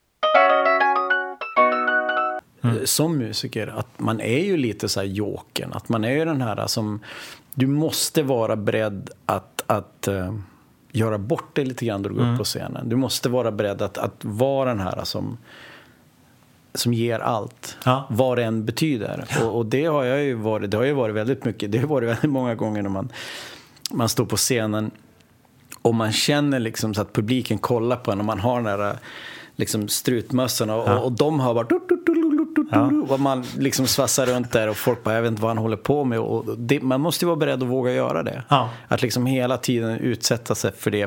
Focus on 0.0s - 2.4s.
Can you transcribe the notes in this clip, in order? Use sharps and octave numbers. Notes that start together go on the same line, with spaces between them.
D#5
C#4 F#4 E5
D#5
E5
G#5
D#6
F#6
E6
B3 D#4 F#4 C#6
E6
F#6
F#6
E6